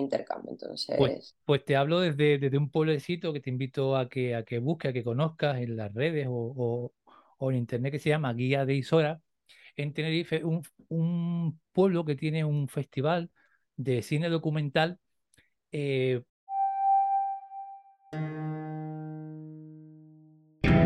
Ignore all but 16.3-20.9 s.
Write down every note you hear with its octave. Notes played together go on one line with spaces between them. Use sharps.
G5
D#3
B1 E2 B2 E3 G3